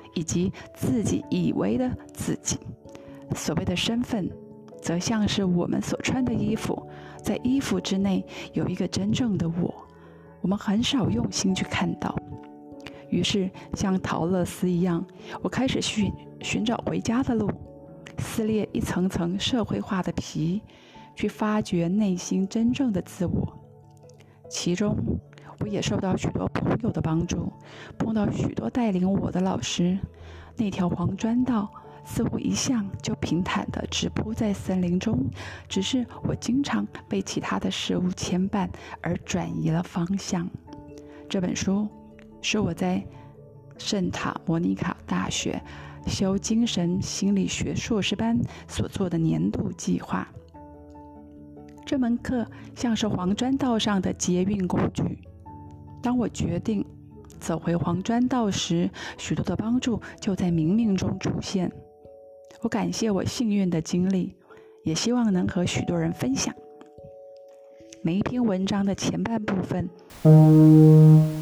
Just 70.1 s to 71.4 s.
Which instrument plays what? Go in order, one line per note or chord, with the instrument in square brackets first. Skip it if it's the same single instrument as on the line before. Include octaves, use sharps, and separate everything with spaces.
[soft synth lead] D#3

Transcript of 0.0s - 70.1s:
以及自己以为的自己。所谓的身份，则像是我们所穿的衣服，在衣服之内有一个真正的我，我们很少用心去看到。于是，像陶乐斯一样，我开始寻寻找回家的路，撕裂一层层社会化的皮，去发掘内心真正的自我。其中，我也受到许多朋友的帮助，碰到许多带领我的老师。那条黄砖道似乎一向就平坦地直铺在森林中，只是我经常被其他的事物牵绊而转移了方向。这本书。是我在圣塔莫尼卡大学修精神心理学硕士班所做的年度计划。这门课像是黄砖道上的捷运工具。当我决定走回黄砖道时，许多的帮助就在冥冥中出现。我感谢我幸运的经历，也希望能和许多人分享。每一篇文章的前半部分。